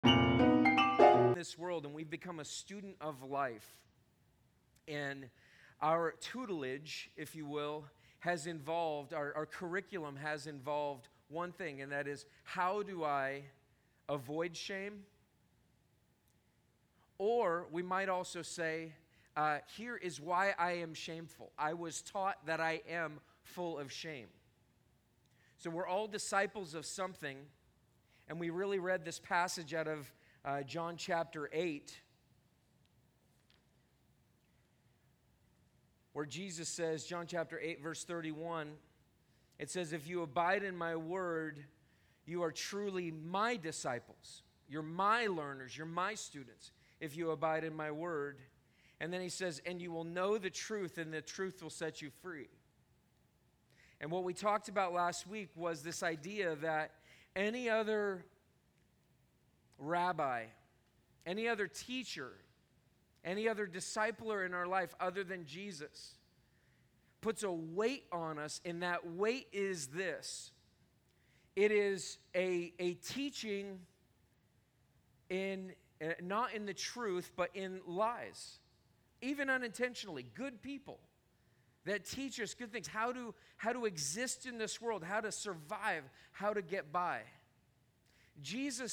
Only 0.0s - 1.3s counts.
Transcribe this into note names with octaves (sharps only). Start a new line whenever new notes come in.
F1 A#2 F7 F#7
B3 D#4
G5 C7
G5 D6 E7 F#7
F4 G#4 D5 D#5 F5 F#5
B2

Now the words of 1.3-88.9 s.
this world and we've become a student of life. And our tutelage, if you will, has involved, our, our curriculum has involved one thing, and that is how do I avoid shame? Or we might also say, uh, here is why I am shameful. I was taught that I am full of shame. So we're all disciples of something, and we really read this passage out of uh, John chapter 8, where Jesus says, John chapter 8, verse 31, it says, If you abide in my word, you are truly my disciples. You're my learners. You're my students if you abide in my word. And then he says, And you will know the truth, and the truth will set you free. And what we talked about last week was this idea that any other rabbi, any other teacher, any other discipler in our life other than Jesus puts a weight on us, and that weight is this it is a, a teaching in uh, not in the truth, but in lies, even unintentionally. Good people that teach us good things, how to, how to exist in this world, how to survive, how to get by. Jesus